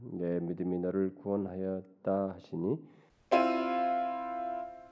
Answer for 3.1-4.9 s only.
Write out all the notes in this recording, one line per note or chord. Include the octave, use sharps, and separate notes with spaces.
C4 E4 F4 D#7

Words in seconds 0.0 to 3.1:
내 믿음이 너를 구원하였다 하시니